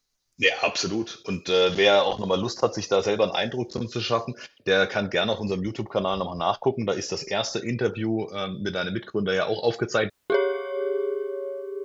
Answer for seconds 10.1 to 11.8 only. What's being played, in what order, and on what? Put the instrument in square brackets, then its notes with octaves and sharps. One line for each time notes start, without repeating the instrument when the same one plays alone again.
[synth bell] G4 G#4 C#5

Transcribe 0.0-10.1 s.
Ja, absolut. Und äh, wer auch nochmal Lust hat, sich da selber einen Eindruck zu schaffen, der kann gerne auf unserem YouTube-Kanal nochmal nachgucken. Da ist das erste Interview äh, mit einem Mitgründer ja auch aufgezeigt.